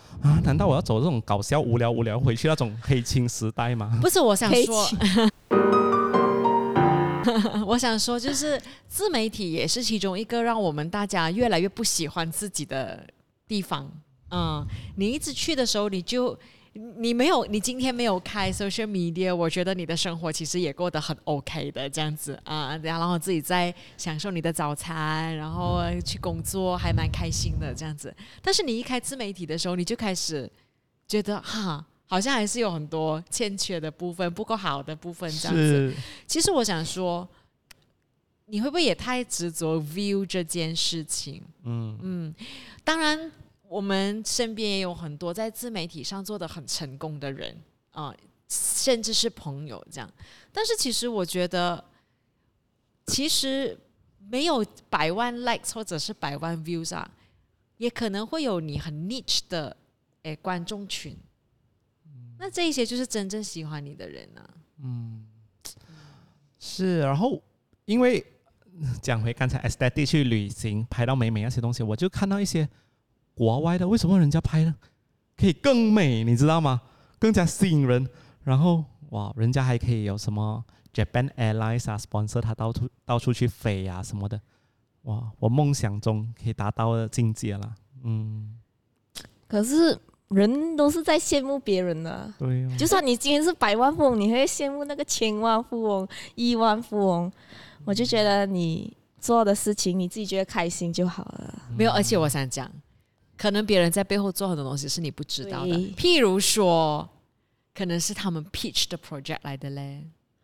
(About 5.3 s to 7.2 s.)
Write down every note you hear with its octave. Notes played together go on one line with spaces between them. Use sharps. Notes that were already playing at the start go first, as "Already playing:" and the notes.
G#2 G3 A#3 D#6
D#6
D6
C3 G3 A#3 C6
A#5
F2 D3 F3 G5